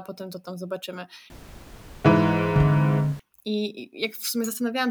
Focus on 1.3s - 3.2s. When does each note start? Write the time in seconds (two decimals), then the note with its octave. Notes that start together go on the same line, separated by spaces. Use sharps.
2.05 G#2 E3
2.56 D3 C4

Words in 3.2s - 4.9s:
I jak w sumie zastanawiałam